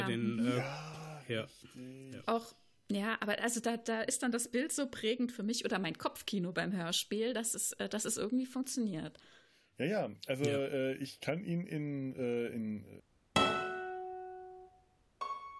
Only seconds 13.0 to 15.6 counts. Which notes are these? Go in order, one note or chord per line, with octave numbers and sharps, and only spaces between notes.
F#4 E5
C#6